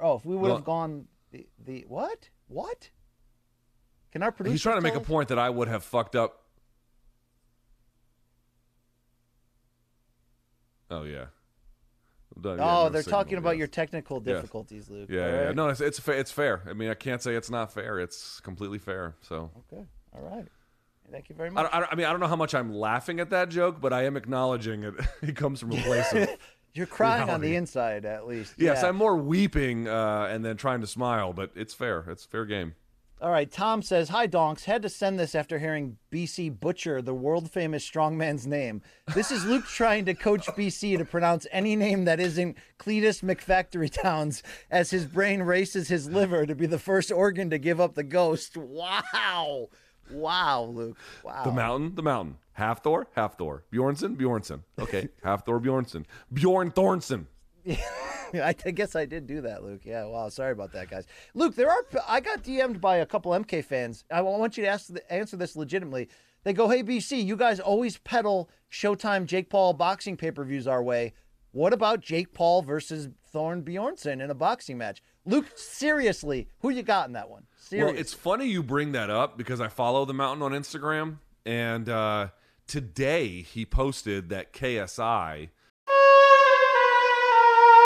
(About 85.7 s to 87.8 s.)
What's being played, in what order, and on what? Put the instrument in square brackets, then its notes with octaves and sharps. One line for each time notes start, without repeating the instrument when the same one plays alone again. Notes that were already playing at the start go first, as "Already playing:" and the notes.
[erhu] C#5
C5
B4
A#4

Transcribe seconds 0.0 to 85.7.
Oh, if we would Well- have gone the, the what? What? Can our producer? He's trying to make a point that I would have fucked up. Oh yeah. Yeah, Oh, they're talking about yes. your technical difficulties, Luke. Yeah, yeah, yeah. right. No, it's it's, fa- it's fair. I mean, I can't say it's not fair. It's completely fair. So Okay. All right. Thank you very much. don't, I, I mean, I don't know how much I'm laughing at that joke, but I am acknowledging it. it comes from a place of You're crying on the inside, at least. yes. Yeah. I'm more weeping uh, and then trying to smile, but it's fair. It's fair game. All right. Tom says, "Hi, Donks. Had to send this after hearing BC butcher the world famous strongman's name. This is Luke trying to coach BC to pronounce any name that isn't Cletus McFactory Towns, as his brain races his liver to be the first organ to give up the ghost. Wow, wow, Luke. Wow. The mountain, the mountain. Hafthor, half Thor. Bjornsson, Bjornsson. Okay, half Thor, Bjornsson. Bjorn Thornson. I, guess I did do that, Luke. Yeah, wow. Sorry about that, guys. Luke, there are. I got DM'd by a couple MK fans. I want you to ask answer this legitimately. They go, "Hey BC, you guys always peddle Showtime Jake Paul boxing pay per views our way. What about Jake Paul versus Thorn Bjornsson in a boxing match?" Luke, seriously, who you got in that one? Seriously. Well, it's funny you bring that up because I follow the mountain on Instagram, and uh, today he posted that KSI,